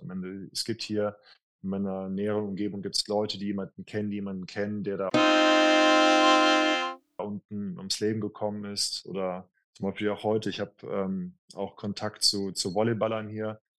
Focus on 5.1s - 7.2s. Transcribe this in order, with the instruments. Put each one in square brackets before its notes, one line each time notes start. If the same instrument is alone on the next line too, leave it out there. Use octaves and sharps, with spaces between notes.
[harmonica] C4 F4 [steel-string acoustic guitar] D#4